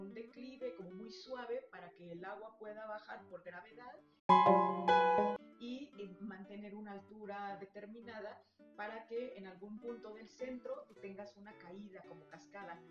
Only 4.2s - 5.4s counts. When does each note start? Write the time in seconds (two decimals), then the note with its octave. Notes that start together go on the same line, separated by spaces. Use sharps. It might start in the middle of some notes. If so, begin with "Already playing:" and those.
4.29 F#3 G#5 B5 C6
4.46 F#3 G3 F4
4.88 B4 G#5
5.18 G#3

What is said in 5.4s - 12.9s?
y eh, mantener una altura determinada para que en algún punto del centro tengas una caída como cascada,